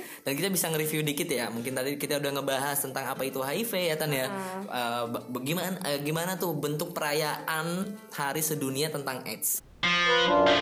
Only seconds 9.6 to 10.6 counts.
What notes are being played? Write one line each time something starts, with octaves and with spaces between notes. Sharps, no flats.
F3
B4
F#2 D4 F4
F3 A3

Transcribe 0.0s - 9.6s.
Dan kita bisa nge-review dikit ya. Mungkin tadi kita udah ngebahas tentang apa itu HIV ya Tan ya. Eh, ba- bagaimana eh, gimana tuh bentuk perayaan Hari Sedunia tentang AIDS.